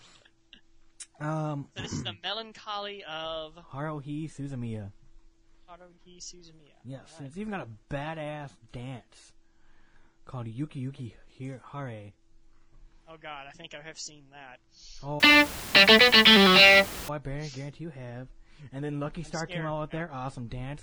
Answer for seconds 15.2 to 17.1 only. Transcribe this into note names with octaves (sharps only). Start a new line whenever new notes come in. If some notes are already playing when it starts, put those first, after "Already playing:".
D4
G3
A3
B3
A3
A3
G3
F#3
G3